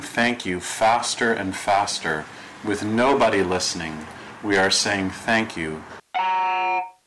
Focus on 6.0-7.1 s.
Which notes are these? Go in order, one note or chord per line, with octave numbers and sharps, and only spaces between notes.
F#5 A#5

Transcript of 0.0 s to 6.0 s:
thank you faster and faster. With nobody listening, we are saying thank you.